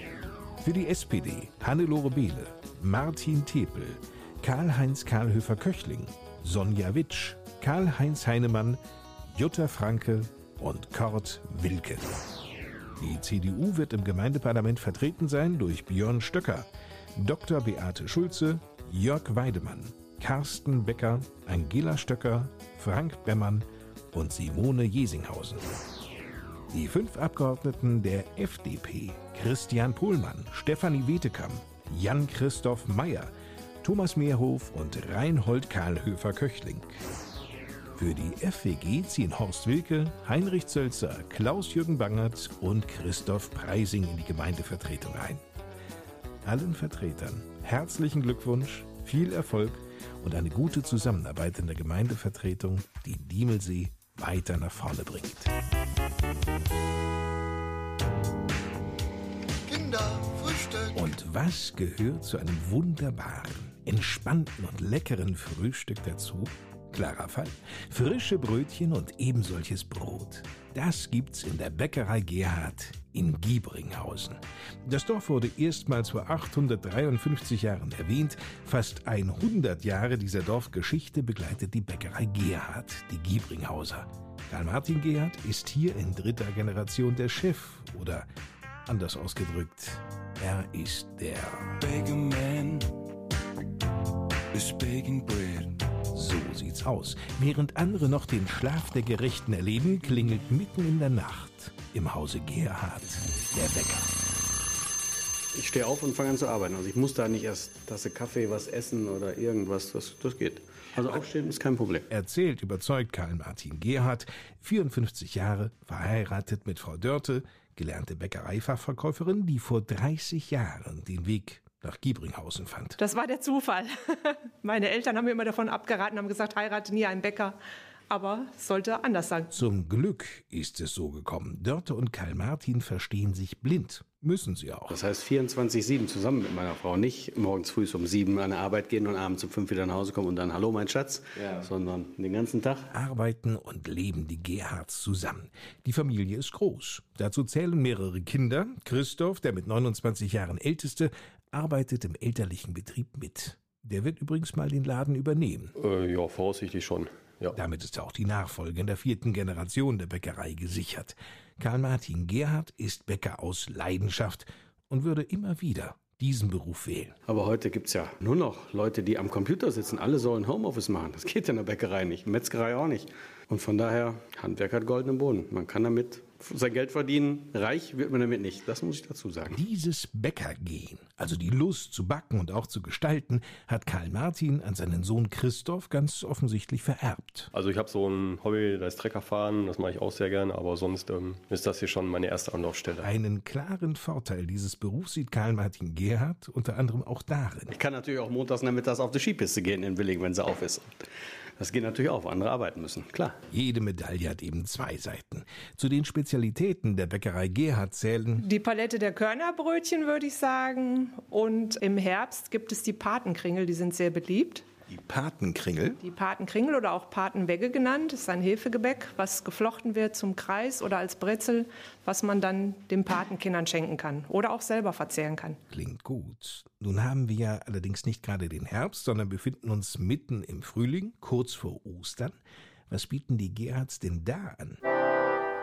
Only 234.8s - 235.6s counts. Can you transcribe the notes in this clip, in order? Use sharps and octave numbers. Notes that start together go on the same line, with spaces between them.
C3 E3 B3 C4 D4 G4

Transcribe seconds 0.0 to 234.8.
Für die SPD Hannelore Behle, Martin Tepel, Karl-Heinz Karlhöfer-Köchling, Sonja Witsch, Karl-Heinz Heinemann, Jutta Franke und Kurt Wilke. Die CDU wird im Gemeindeparlament vertreten sein durch Björn Stöcker, Dr. Beate Schulze, Jörg Weidemann, Carsten Becker, Angela Stöcker, Frank Bemmann und Simone Jesinghausen. Die fünf Abgeordneten der FDP, Christian Pohlmann, Stefanie Wetekamp, Jan-Christoph Meyer, Thomas Meerhof und Reinhold Karlhöfer-Köchling. Für die FWG ziehen Horst Wilke, Heinrich Zölzer, Klaus-Jürgen Bangert und Christoph Preising in die Gemeindevertretung ein. Allen Vertretern herzlichen Glückwunsch, viel Erfolg und eine gute Zusammenarbeit in der Gemeindevertretung, die Diemelsee weiter nach vorne bringt. Kinderfrühstück. Und was gehört zu einem wunderbaren, entspannten und leckeren Frühstück dazu? Klarer Fall. Frische Brötchen und ebensolches Brot. Das gibt's in der Bäckerei Gerhard in Giebringhausen. Das Dorf wurde erstmals vor 853 Jahren erwähnt. Fast 100 Jahre dieser Dorfgeschichte begleitet die Bäckerei Gerhard, die Giebringhauser. Karl-Martin Gerhard ist hier in dritter Generation der Chef oder anders ausgedrückt, er ist der Man is baking bread. So sieht's aus. Während andere noch den Schlaf der Gerechten erleben, klingelt mitten in der Nacht im Hause Gerhard der Bäcker. Ich stehe auf und fange an zu arbeiten. Also ich muss da nicht erst Tasse Kaffee, was essen oder irgendwas. Das, das geht. Also aufstehen ist kein Problem. Erzählt überzeugt Karl-Martin Gerhard, 54 Jahre, verheiratet mit Frau Dörte, gelernte Bäckereifachverkäuferin, die vor 30 Jahren den Weg nach Giebringhausen fand. Das war der Zufall. Meine Eltern haben mir immer davon abgeraten, haben gesagt, heirate nie einen Bäcker. aber es sollte anders sein. Zum Glück ist es so gekommen. Dörte und Karl Martin verstehen sich blind. Müssen sie auch. Das heißt 24-7 zusammen mit meiner Frau. Nicht morgens früh um sieben an der Arbeit gehen und abends um fünf wieder nach Hause kommen und dann Hallo mein Schatz, Ja. sondern den ganzen Tag. Arbeiten und leben die Gerhards zusammen. Die Familie ist groß. Dazu zählen mehrere Kinder. Christoph, der mit 29 Jahren älteste, arbeitet im elterlichen Betrieb mit. Der wird übrigens mal den Laden übernehmen. Äh, ja, voraussichtlich schon. Ja. Damit ist auch die Nachfolge in der vierten Generation der Bäckerei gesichert. Karl Martin Gerhard ist Bäcker aus Leidenschaft und würde immer wieder diesen Beruf wählen. Aber heute gibt's ja nur noch Leute, die am Computer sitzen. Alle sollen Homeoffice machen. Das geht ja in der Bäckerei nicht, Metzgerei auch nicht. Und von daher, Handwerk hat goldenen Boden. Man kann damit sein Geld verdienen. Reich wird man damit nicht. Das muss ich dazu sagen. Dieses Bäckergehen, also die Lust zu backen und auch zu gestalten, hat Karl Martin an seinen Sohn Christoph ganz offensichtlich vererbt. Also ich habe so ein Hobby, das Treckerfahren, das mache ich auch sehr gerne, aber sonst ähm, ist das hier schon meine erste Anlaufstelle. Einen klaren Vorteil dieses Berufs sieht Karl Martin Gerhard unter anderem auch darin. Ich kann natürlich auch montags nachmittags auf die Skipiste gehen in Willing, wenn sie auf ist. Das geht natürlich auch, wo andere arbeiten müssen. Klar. Jede Medaille hat eben zwei Seiten. Zu den Spezialitäten der Bäckerei Gerhard zählen Die Palette der Körnerbrötchen, würde ich sagen. Und im Herbst gibt es die Patenkringel, die sind sehr beliebt. Die Patenkringel. Die Patenkringel oder auch Patenwegge genannt, ist ein Hefegebäck, was geflochten wird zum Kreis oder als Brezel, was man dann den Patenkindern schenken kann oder auch selber verzehren kann. Klingt gut. Nun haben wir ja allerdings nicht gerade den Herbst, sondern befinden uns mitten im Frühling, kurz vor Ostern. Was bieten die Gerhards denn da an?